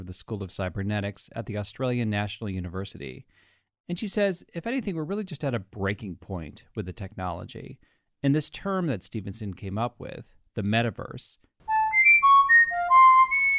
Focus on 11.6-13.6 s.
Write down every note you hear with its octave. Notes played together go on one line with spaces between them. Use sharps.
A5
C7
D7
C#6
A#6
F5
C6
C#7